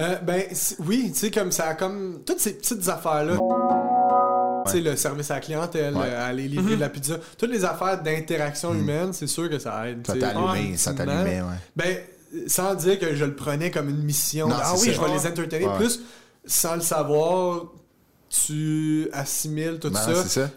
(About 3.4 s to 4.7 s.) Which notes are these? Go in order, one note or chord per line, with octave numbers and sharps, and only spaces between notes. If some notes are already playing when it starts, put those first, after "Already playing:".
Already playing: A#2 F#3
B3
B2 F#3 C#4
B3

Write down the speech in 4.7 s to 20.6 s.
tu sais le service à la clientèle, Ouais. euh, aller livrer de la pizza, toutes les affaires d'interaction humaine, c'est sûr que ça aide. Ça tu sais. t'a allumé, Ouais, ça t'allumait, ouais. Ben sans dire que je le prenais comme une mission. Non, ah oui, ça. je vais les entertainer Ouais. plus sans le savoir. Tu assimiles tout Ben, ça, c'est ça.